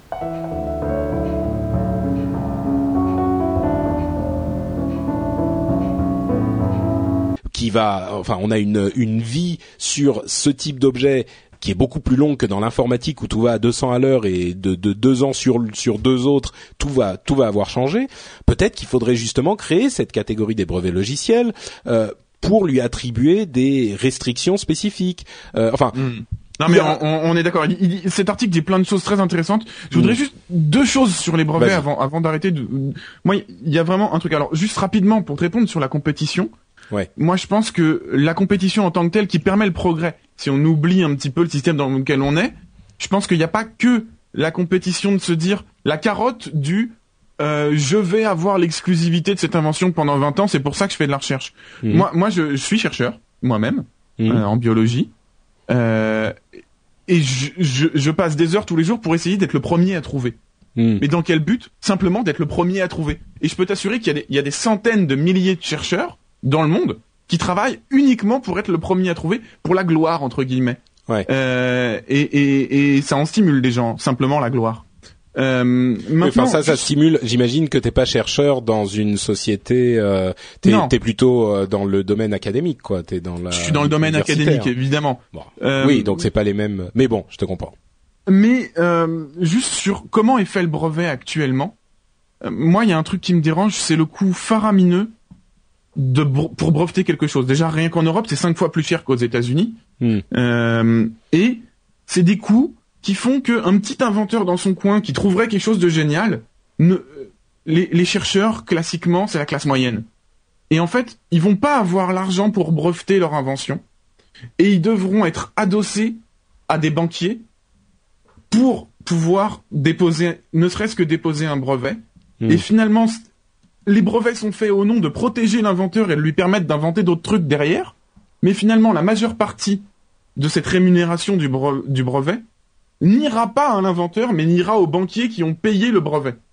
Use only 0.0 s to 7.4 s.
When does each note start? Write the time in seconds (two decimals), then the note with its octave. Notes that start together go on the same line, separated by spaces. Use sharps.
0.12 F#5
0.21 E3 E5
0.44 F#5
0.51 D2
0.67 E5
0.82 D2
0.90 C#5
1.12 B1 E4
1.43 A2
1.73 B1
2.04 C#3
2.34 C#2
2.65 C#3
2.95 F#2 F#4
3.18 F#4
3.26 C#3
3.40 E4
3.55 G#1
3.63 D4
3.86 E2
4.16 E1
4.47 E1
4.77 E3 C#4
4.96 E4
5.08 A1 D4
5.38 E3 E4
5.68 B1 C#4
5.98 B1 C#4
6.29 A2 B3
6.60 F#2 E4
6.82 E4
6.90 F#2
7.05 C#4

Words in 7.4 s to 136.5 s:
qui va, enfin, on a une une vie sur ce type d'objet qui est beaucoup plus longue que dans l'informatique où tout va à 200 à l'heure et de, de deux ans sur sur deux autres, tout va tout va avoir changé. Peut-être qu'il faudrait justement créer cette catégorie des brevets logiciels. Euh, pour lui attribuer des restrictions spécifiques. Euh, enfin, Hmm. Non mais on, on- on est d'accord. Cet article dit plein de choses très intéressantes. Je voudrais Mm. juste deux choses sur les brevets avant d'arrêter. De... Moi, il y a vraiment un truc. Alors, juste rapidement pour te répondre sur la compétition. Ouais. Moi, je pense que la compétition en tant que telle qui permet le progrès, si on oublie un petit peu le système dans lequel on est, je pense qu'il n'y a pas que la compétition de se dire la carotte du euh, je vais avoir l'exclusivité de cette invention pendant 20 ans, c'est pour ça que je fais de la recherche. Mhm. Moi, moi, je, je suis chercheur moi-même Mhm. euh, en biologie. Euh, et je, je, je passe des heures tous les jours pour essayer d'être le premier à trouver. hmm. Mais dans quel but? Simplement d'être le premier à trouver. Et je peux t'assurer qu'il y, a des- il y a des centaines de milliers de chercheurs dans le monde qui travaillent uniquement pour être le premier à trouver, pour la gloire entre guillemets. Ouais. Euh, et, et, et ça en stimule des gens, simplement la gloire. Euh, maintenant, Enfin, ça, ça stimule. J'imagine que t'es pas chercheur dans une société. Euh, t'es, plutôt euh, dans le domaine académique, quoi. T'es dans la. je suis dans le domaine académique évidemment. Bon. Euh, oui, donc c'est pas les mêmes. Mais bon, je te comprends. Mais euh, juste sur comment est fait le brevet actuellement, euh, moi il y a un truc qui me dérange, c'est le coût faramineux de pour breveter quelque chose. Déjà rien qu'en Europe, c'est cinq fois plus cher qu'aux États-Unis, Hmm. Euh, et c'est des coûts qui font qu'un petit inventeur dans son coin qui trouverait quelque chose de génial, ne, les, les chercheurs classiquement c'est la classe moyenne. Et en fait, ils vont pas avoir l'argent pour breveter leur invention, et ils devront être adossés à des banquiers pour pouvoir déposer, ne serait-ce que déposer un brevet. Hmm. Et finalement, les brevets sont faits au nom de protéger l'inventeur et de lui permettre d'inventer d'autres trucs derrière. Mais finalement, la majeure partie de cette rémunération du brevet n'ira pas à l'inventeur, mais n'ira aux banquiers qui ont payé le brevet.